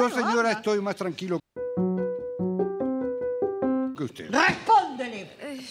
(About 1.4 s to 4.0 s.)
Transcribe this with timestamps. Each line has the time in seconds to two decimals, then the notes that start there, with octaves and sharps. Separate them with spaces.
1.56 B4
1.77 F#3
1.97 B4
2.19 B4
2.39 F#3
2.59 G4
2.80 C4
3.01 B4
3.21 B4
3.42 G4
3.62 C4